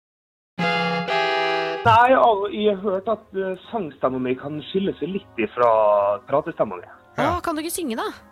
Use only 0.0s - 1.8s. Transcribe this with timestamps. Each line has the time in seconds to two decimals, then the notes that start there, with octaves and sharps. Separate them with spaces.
0.59 F3 G#4 B4 F5
1.08 G4 G#4 B4 E5